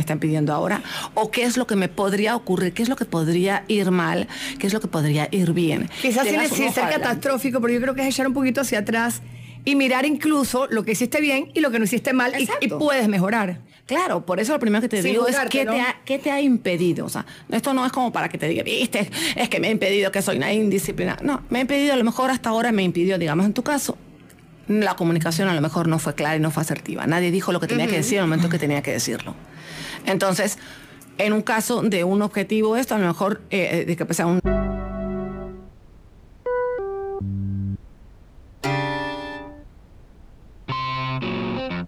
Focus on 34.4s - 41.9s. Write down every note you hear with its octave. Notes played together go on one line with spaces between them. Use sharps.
G1 G3 F#4 E5
B4
G4
G2
C#3 D4 G4 A5
C3 C6
A#2 F#3
C4
F2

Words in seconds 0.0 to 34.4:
está impidiendo ahora, o qué es lo que me podría ocurrir, qué es lo que podría ir mal, qué es lo que podría ir bien. Quizás tiene que ser catastrófico, pero yo creo que es echar un poquito hacia atrás y mirar incluso lo que hiciste bien y lo que no hiciste mal y, puedes mejorar. Claro, por eso lo primero que te digo es qué, te ha, qué te ha impedido. O sea, esto no es como para que te diga, viste, es que me ha impedido que soy una indisciplinada. No, me ha impedido, a lo mejor hasta ahora me impidió, digamos en tu caso, la comunicación a lo mejor no fue clara y no fue asertiva. Nadie dijo lo que tenía que decir en el momento que tenía que decirlo. Entonces, en un caso de un objetivo esto, a lo mejor eh, de que sea un